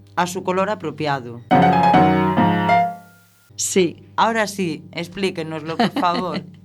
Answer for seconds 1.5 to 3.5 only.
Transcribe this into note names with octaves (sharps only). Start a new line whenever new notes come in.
F#2 C#3 F3 F#5
F#5
G#5
G#5
F#2 D#3 F#3 F#5
G#2 F3
F5